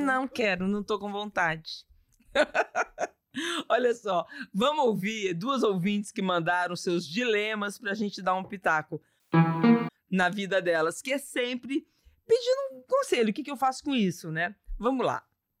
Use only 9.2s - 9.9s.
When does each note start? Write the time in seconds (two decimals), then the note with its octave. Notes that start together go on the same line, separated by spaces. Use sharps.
9.34 E3
9.64 A#3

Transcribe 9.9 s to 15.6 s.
na vida delas, que é sempre pedindo um conselho. O que, que eu faço com isso, né? Vamos lá.